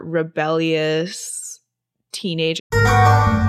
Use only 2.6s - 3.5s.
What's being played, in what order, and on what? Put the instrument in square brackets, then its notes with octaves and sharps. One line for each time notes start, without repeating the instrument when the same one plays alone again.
[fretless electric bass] G#1 G#2 [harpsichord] A#4
[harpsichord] B3 G5 C#6
D4
[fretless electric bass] G#1 F#2 A3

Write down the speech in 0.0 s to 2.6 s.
rebellious teenage